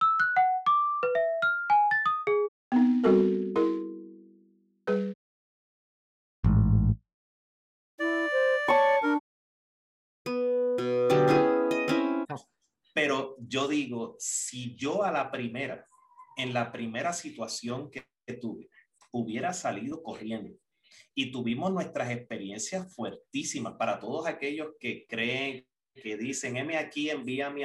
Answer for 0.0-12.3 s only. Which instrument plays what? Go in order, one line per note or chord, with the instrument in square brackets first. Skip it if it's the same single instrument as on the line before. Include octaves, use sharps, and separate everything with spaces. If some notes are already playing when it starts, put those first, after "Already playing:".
[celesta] E6
F#6
F#5
D6
B4
E5
F6
G#5
A6
D#6
G#4
[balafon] B3 C4 D#4
G3 C4 F#4 A4 A#4
E4 G#4 A#4
G3 G#4 B4
[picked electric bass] A1 G#2
[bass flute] E4 [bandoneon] D5
[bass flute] C5
[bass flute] C#5 [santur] A5 C#6
[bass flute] D4 [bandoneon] A#4
[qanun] B3
B2
D3 F#3 G4 D5
B3 C#4 E4 G#4
D#5
C4 C#4 E4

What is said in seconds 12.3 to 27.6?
Pero yo digo, si yo a la primera, en la primera situación que, tuve, hubiera salido corriendo y tuvimos nuestras experiencias fuertísimas para todos aquellos que creen, que dicen, heme aquí, envíame